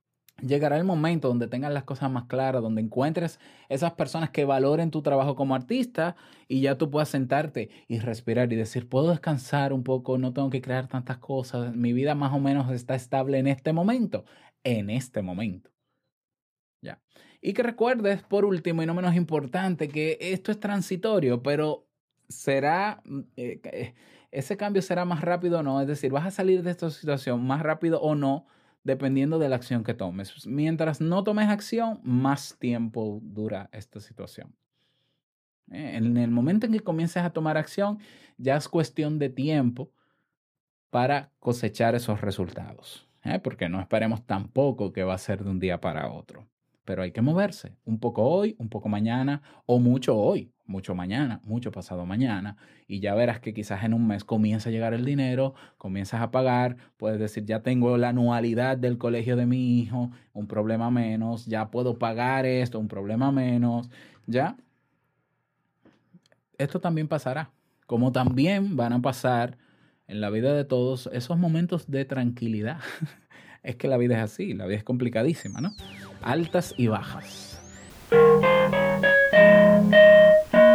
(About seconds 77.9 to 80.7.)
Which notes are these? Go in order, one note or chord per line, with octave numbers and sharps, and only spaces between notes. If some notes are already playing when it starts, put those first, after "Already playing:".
G2 D#3 A#4
C5
C#5
C#5
G#2 F3 G#3 D#5
D#5
F3 A#3 D#5